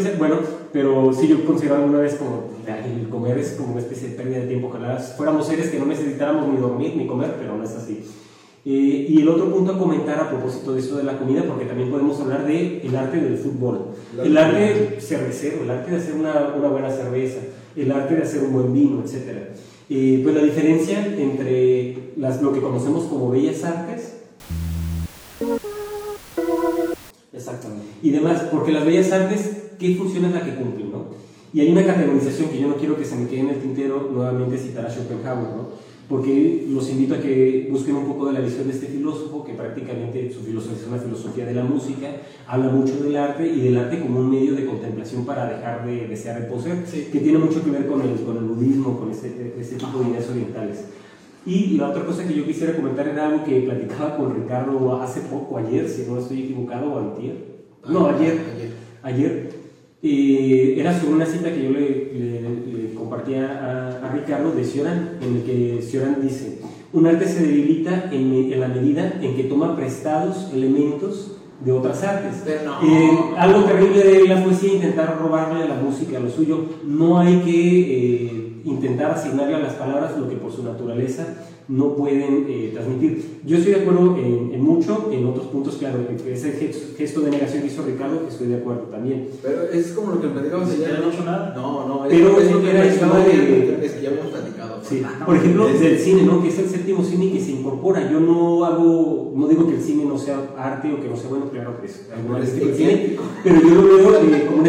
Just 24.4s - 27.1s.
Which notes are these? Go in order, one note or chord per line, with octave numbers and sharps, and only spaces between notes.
E2
A#3 C#4 A#4
G#4
E4 F4 B4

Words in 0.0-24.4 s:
sea, bueno, pero sí yo considero alguna vez como, "Ay, el comer es como una especie de pérdida de tiempo, ojalá fuéramos seres que no necesitáramos ni dormir ni comer, pero no es así. Eh, y el otro punto a comentar a propósito de eso de la comida, porque también podemos hablar de el arte del fútbol, el arte cervecero, el arte de hacer una, una buena cerveza, el arte de hacer un buen vino, etc. Eh, pues la diferencia entre las, lo que conocemos como bellas artes